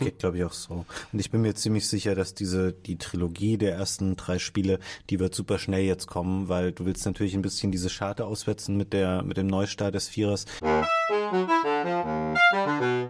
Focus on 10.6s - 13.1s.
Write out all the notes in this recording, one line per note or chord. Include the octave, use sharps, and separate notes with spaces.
D#2
E5
G#3
F#3
E4
D3
F3
D#2
F5
G3
D3
B2